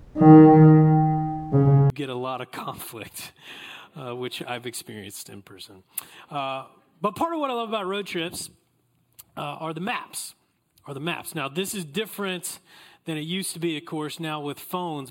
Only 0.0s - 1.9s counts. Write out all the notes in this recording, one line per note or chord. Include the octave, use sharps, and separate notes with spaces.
D#3
C#3